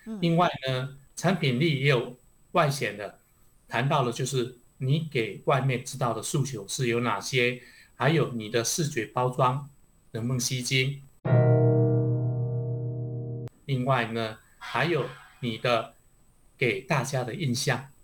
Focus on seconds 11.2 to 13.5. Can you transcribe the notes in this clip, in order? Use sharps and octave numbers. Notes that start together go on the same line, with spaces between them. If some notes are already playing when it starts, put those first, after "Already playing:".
D#1 B2 A#4 E5